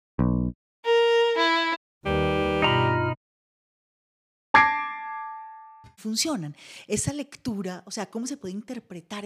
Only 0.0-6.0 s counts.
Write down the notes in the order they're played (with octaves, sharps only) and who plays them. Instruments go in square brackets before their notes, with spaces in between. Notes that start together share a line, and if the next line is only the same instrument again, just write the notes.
[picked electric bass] B1
[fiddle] A#4
E4
[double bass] D#2 [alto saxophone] G3 [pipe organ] D#4 B4
[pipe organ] G2 F4 F6 [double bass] B2 [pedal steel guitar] D#4 A#5 B5
[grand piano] A5 D6 G#6 A#6 C7 D7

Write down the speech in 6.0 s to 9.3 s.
funcionan. Esa lectura, o sea, ¿cómo se puede interpretar